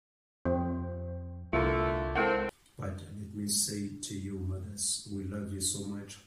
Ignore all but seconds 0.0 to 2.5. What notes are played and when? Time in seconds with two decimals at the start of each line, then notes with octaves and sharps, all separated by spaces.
0.45 F2 C4
1.53 C2 D3 A3 E4 F4 A#4
2.15 G#3 C4 E4 A4 A#4 F#5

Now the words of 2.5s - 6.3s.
But let me say to you, mothers, we love you so much.